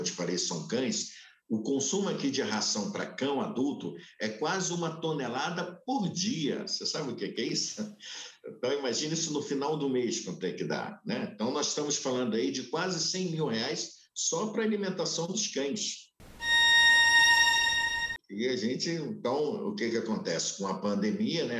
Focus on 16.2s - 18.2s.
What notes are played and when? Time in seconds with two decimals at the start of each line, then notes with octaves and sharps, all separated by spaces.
16.45 A#5 A#6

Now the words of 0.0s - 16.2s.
eu te falei, são cães, o consumo aqui de ração para cão adulto é quase uma tonelada por dia. Você sabe o que é isso? Então, imagine isso no final do mês, quanto é que dá. Né? Então, nós estamos falando aí de quase 100 mil reais só para alimentação dos cães.